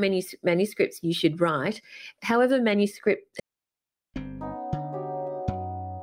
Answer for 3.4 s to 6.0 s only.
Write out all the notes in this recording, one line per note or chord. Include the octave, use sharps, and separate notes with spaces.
G1 G2 C4
B3 C#4 D#4
D3
F#4 G4 C#5
F#5
F#2